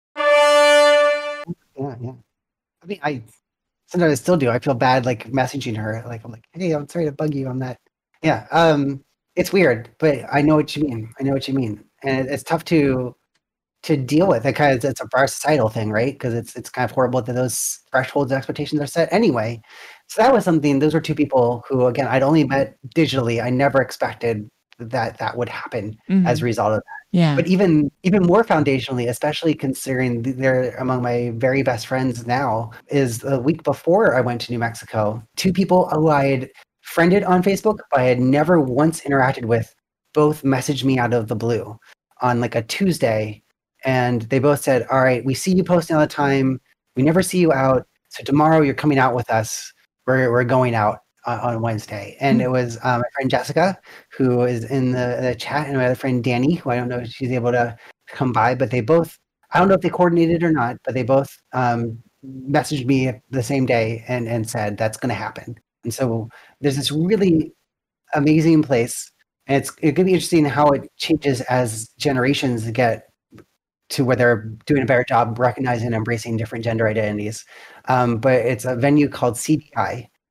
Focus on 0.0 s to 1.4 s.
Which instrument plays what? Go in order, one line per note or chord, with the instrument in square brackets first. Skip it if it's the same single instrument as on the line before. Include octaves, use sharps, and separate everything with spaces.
[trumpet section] D4 D5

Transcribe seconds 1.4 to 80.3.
yeah, yeah. I mean, I sometimes I still do. I feel bad like messaging her. Like I'm like, hey, I'm sorry to bug you on that. Yeah. Um, it's weird, but I know what you mean. I know what you mean, and it's tough to to deal with. It kind of it's a societal thing, right? Because it's it's kind of horrible that those thresholds and expectations are set anyway. So that was something. Those were two people who, again, I'd only met digitally. I never expected that that would happen mm-hmm. as a result of that. Yeah. But even even more foundationally, especially considering they're among my very best friends now, is the week before I went to New Mexico, two people who I had friended on Facebook, but I had never once interacted with, both messaged me out of the blue on like a Tuesday. And they both said, All right, we see you posting all the time. We never see you out. So tomorrow you're coming out with us. We're, we're going out uh, on Wednesday, and mm-hmm. it was um, my friend Jessica who is in the, the chat, and my other friend Danny, who I don't know if she's able to come by, but they both I don't know if they coordinated or not, but they both um, messaged me the same day and and said that's going to happen. And so there's this really amazing place, and it's it could be interesting how it changes as generations get to where they're doing a better job recognizing and embracing different gender identities. Um, but it's a venue called CDI,